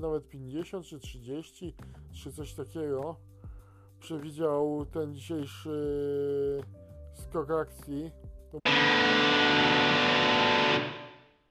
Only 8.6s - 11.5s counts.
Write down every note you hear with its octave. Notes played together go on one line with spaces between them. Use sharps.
B2 D3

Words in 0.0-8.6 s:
nawet 50 czy 30 czy coś takiego. Przewidział ten dzisiejszy skok akcji tą